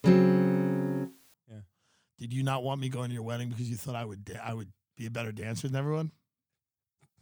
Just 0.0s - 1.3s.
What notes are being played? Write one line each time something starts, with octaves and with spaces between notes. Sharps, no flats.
C#3 F#3 C4